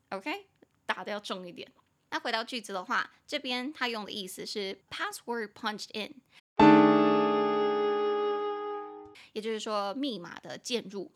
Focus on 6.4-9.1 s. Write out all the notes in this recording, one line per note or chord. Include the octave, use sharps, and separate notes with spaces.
D#3 A3 D4 G#4 A5